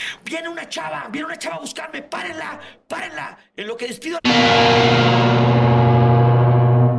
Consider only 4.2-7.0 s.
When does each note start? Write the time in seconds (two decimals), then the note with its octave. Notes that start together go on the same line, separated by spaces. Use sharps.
4.25 B2 A#3